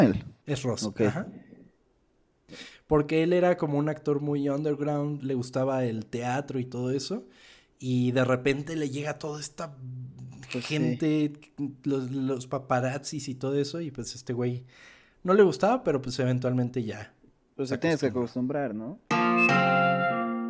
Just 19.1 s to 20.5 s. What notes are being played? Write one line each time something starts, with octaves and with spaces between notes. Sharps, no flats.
F3 A#3 A#4 F5
E7
C#3 F#3 C4 G#4 F5
A#3 F4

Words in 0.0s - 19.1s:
Él. Es Ross. Ajá porque él era como un actor muy underground, le gustaba el teatro y todo eso, y de repente le llega toda esta pues gente, los, los, paparazzis y todo eso, y pues este güey no le gustaba, pero pues eventualmente ya. Pues se tienes que acostumbrar, ¿no?